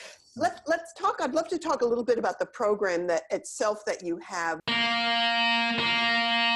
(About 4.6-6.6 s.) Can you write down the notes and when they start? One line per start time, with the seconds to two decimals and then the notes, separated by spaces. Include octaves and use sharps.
4.68 A#3
5.79 A#3